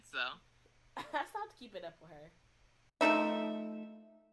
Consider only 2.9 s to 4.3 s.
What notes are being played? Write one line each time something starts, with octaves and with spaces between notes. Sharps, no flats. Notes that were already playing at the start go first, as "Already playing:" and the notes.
F3 A3 D#4 E5